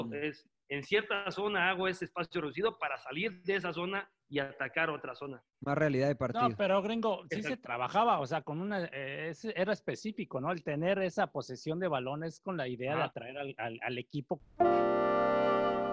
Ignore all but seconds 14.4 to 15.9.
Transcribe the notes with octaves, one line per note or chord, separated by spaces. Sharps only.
C3 G3 A#3 D4 F4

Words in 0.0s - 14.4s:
Mm. es, en cierta zona hago ese espacio reducido para salir de esa zona y atacar otra zona. Más realidad de partido. No, pero gringo, sí se trabajaba, o sea, con una, eh, ese era específico, ¿no? El tener esa posesión de balones con la idea de atraer al, al- al equipo